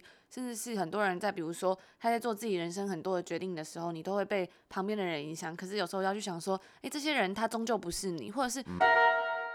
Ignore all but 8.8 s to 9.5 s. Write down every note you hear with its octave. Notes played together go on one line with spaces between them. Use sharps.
A#4 E5 F#5
A#4